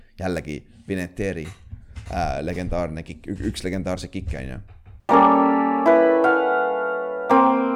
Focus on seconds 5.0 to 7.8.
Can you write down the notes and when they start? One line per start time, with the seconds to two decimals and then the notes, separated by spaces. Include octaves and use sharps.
5.09 G3 A#3 C#4 A4
5.86 E4 B4
6.24 F5 F#5
7.30 A#3 C4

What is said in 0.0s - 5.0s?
jällegi Vinatieri äh, legendaarne kikk, üks legendaarse kikke on ju